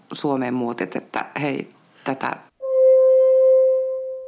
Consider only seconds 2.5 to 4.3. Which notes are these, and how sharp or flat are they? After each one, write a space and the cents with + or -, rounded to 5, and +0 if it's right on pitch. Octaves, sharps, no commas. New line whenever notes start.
C5 -5